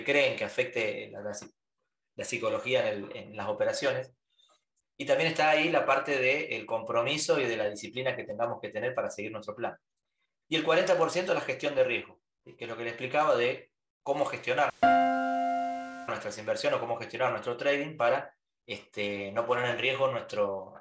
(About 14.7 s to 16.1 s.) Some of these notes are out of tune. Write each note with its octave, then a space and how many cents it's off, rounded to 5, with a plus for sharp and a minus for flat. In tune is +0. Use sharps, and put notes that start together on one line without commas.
C4 +0 F5 +0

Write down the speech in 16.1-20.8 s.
nuestras inversiones o cómo gestionar nuestro trading para este, no poner en riesgo nuestro,